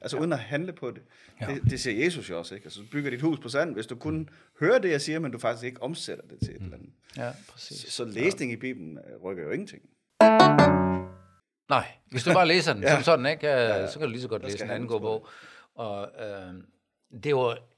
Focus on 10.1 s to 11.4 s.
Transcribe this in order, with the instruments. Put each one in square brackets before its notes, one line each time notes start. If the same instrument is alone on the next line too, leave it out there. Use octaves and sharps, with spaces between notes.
[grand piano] A3 [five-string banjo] E4
[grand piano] D3 [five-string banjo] F#4
[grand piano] F#2 [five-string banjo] D4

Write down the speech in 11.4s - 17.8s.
Nej, hvis du bare læser den ja. Ja. som sådan, ikke, ja, ja. så kan du lige så godt læse en anden bog. Og øh, det er jo